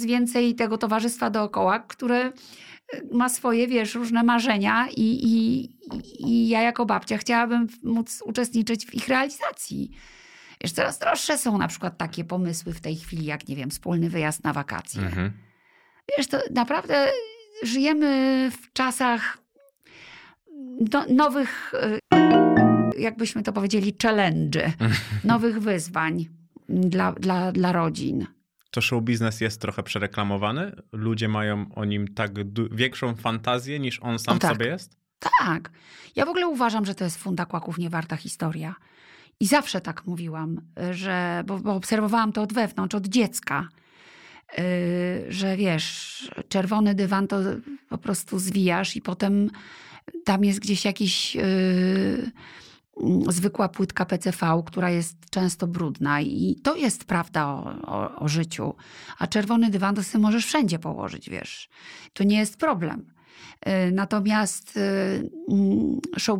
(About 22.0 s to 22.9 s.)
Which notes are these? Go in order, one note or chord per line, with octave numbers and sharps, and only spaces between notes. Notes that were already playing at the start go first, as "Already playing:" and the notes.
F3 D#4 E4 F#4
A#3 G4 F5
A#2 A3 D#5 F#5